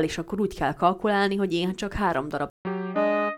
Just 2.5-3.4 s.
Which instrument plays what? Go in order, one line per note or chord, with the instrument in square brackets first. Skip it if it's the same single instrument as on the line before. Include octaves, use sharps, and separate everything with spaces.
[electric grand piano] F#3 G4
[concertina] G#3 [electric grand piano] D4 [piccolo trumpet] D#5